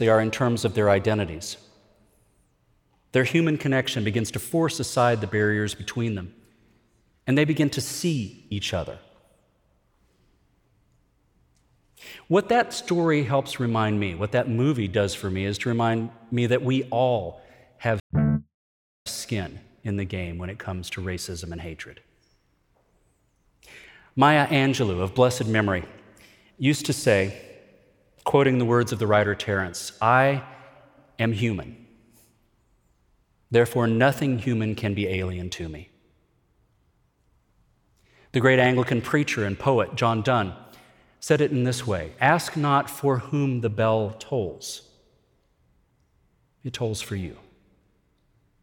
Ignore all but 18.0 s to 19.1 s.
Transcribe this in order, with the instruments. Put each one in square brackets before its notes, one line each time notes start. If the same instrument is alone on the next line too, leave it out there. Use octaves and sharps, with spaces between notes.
[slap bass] E2 D3 A3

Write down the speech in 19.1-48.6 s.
skin in the game when it comes to racism and hatred. Maya Angelou, of blessed memory, used to say, quoting the words of the writer Terence, I am human. Therefore, nothing human can be alien to me. The great Anglican preacher and poet John Donne said it in this way Ask not for whom the bell tolls, it tolls for you.